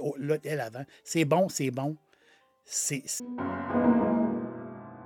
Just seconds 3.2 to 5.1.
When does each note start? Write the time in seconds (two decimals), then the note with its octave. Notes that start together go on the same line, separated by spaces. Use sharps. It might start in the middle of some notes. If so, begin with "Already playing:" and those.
Already playing: B3
3.38 F#1 F#2 C#3 F#3
3.70 G#1 G#2 E3 G#3 B3
3.84 A#3
4.00 B2 G#3 A#3 E4